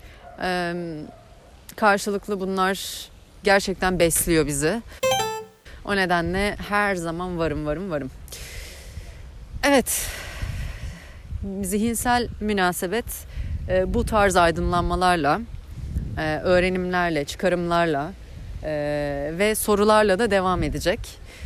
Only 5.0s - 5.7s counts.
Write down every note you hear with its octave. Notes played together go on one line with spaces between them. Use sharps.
C5
G5
A4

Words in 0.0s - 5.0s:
Ee, karşılıklı bunlar gerçekten besliyor bizi.